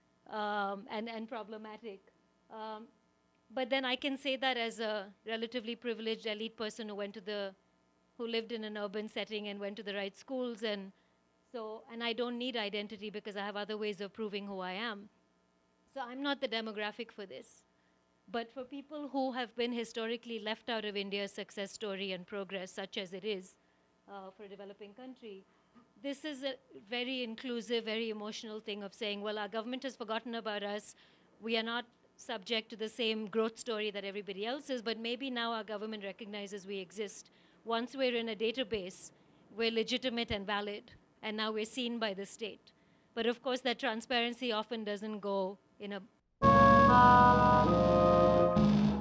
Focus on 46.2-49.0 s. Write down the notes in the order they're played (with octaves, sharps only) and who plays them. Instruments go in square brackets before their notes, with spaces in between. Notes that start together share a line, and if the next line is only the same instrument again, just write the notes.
[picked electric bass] C#2 G2 A#2 [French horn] A#3 [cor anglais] C#5
[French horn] D#3 [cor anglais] B3
[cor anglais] B3
[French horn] F3 [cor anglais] D#5
[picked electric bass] D2 D#3 G#3